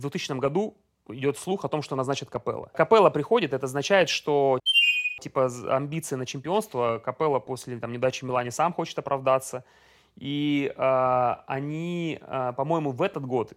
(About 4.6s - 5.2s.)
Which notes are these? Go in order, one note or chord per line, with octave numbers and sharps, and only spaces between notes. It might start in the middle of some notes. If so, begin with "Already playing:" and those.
G7
F7
D#7